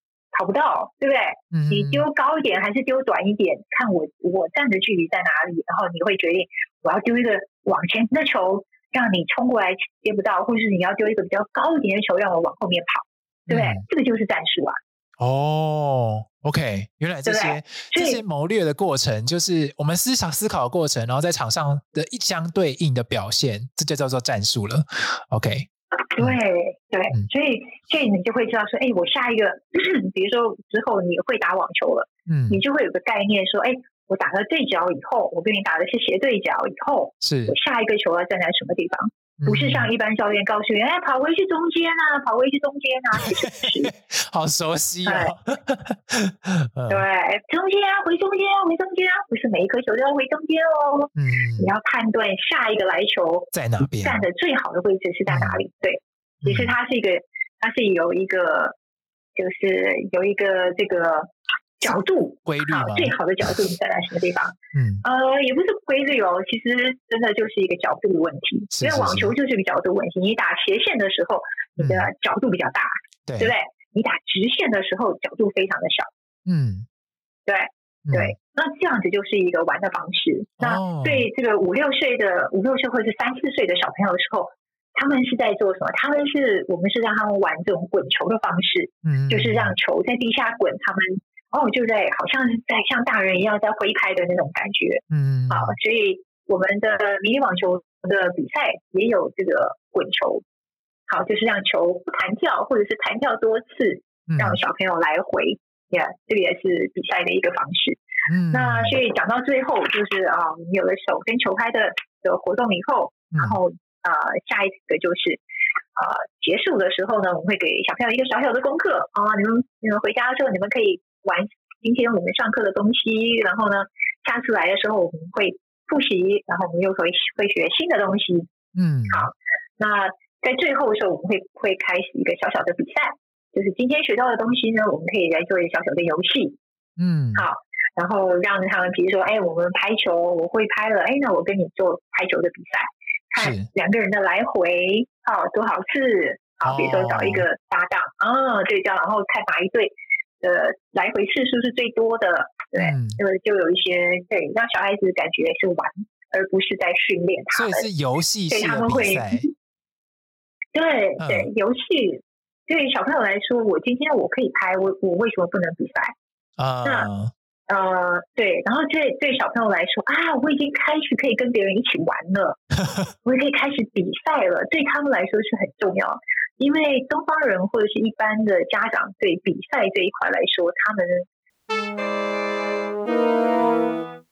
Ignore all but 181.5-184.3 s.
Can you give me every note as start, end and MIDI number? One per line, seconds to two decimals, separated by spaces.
181.70 183.03 56
181.70 181.89 69
181.98 182.90 64
181.98 182.90 72
181.98 182.90 74
183.06 183.95 58
183.06 183.56 63
183.06 184.01 64
183.06 184.01 70
183.06 184.01 71
183.58 184.15 52
183.58 184.15 59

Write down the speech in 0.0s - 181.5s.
跑不到，对不对？嗯、你丢高一点还是丢短一点？看我我站的距离在哪里，然后你会决定我要丢一个往前的球。让你冲过来接不到，或者是你要丢一个比较高一点的球，让我往后面跑，对不对？嗯、这个就是战术啊。哦，OK，原来这些 这些谋略的过程，就是我们思想思考的过程，然后在场上的一相对应的表现，这就叫做战术了。OK，对对，嗯、所以所以你就会知道说，哎，我下一个，比如说之后你会打网球了，嗯，你就会有个概念说，哎。我打了对角以后，我跟你打的是斜对角以后，是我下一个球要站在什么地方？嗯、不是像一般教练告诉你，哎，跑回去中间啊，跑回去中间啊，其实不是。好熟悉啊、哦！对，中间啊，回中间啊，回中间啊，不是每一颗球都要回中间哦。嗯，你要判断下一个来球在哪边，站的最好的位置是在哪里？嗯、对，其实它是一个，它是有一个，就是有一个这个。角度规律好，最好的角度你站在什么地方？嗯，呃，也不是规律哦，其实真的就是一个角度的问题。是是是，因为网球就是一个角度问题，你打斜线的时候，你的角度比较大，嗯、对，对不对？你打直线的时候，角度非常的小。嗯，对对，那这样子就是一个玩的方式。哦、那对这个五六岁的五六岁或者是三四岁的小朋友的时候，他们是在做什么？他们是我们是让他们玩这种滚球的方式，嗯，就是让球在地下滚，他们。哦，就在好像在像大人一样在挥拍的那种感觉，嗯，好，所以我们的迷你网球的比赛也有这个滚球，好，就是让球不弹跳，或者是弹跳多次，让小朋友来回，呀、嗯，yeah, 这个也是比赛的一个方式。嗯，那所以讲到最后，就是啊，你有了手跟球拍的的活动以后，然后啊，下一个就是啊，结束的时候呢，我们会给小朋友一个小小的功课啊，你们你们回家的时候，你们可以。玩今天我们上课的东西，然后呢，下次来的时候我们会复习，然后我们又会会学新的东西。嗯，好，那在最后的时候，我们会会开始一个小小的比赛，就是今天学到的东西呢，我们可以来做一个小小的游戏。嗯，好，然后让他们，比如说，哎，我们拍球，我会拍了，哎，那我跟你做拍球的比赛，看两个人的来回，好多少次，好，比如说找一个搭档，啊，对焦，然后看哪一队。的来回次数是最多的，对，就、嗯、就有一些对，让小孩子感觉是玩，而不是在训练他们。所以是游戏性的比赛。对，他们会 对对游戏，对小朋友来说，我今天我可以拍，我我为什么不能比赛啊？那呃，对，然后对对小朋友来说啊，我已经开始可以跟别人一起玩了，我也可以开始比赛了，对他们来说是很重要。因为东方人或者是一般的家长对比赛这一块来说，他们